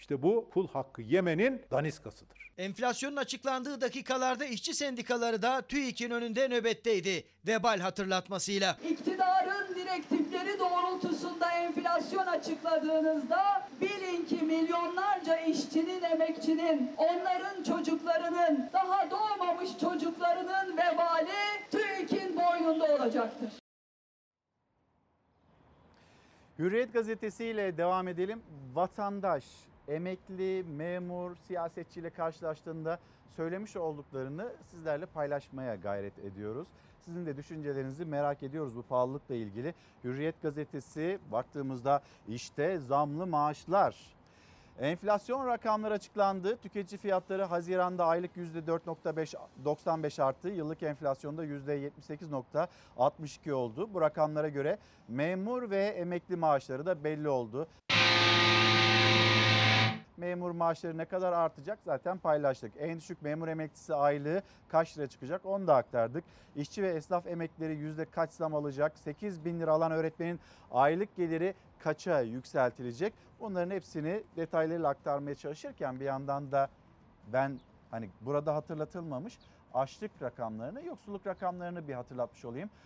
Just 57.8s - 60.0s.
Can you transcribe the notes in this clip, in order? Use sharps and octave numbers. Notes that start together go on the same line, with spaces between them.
A2 F3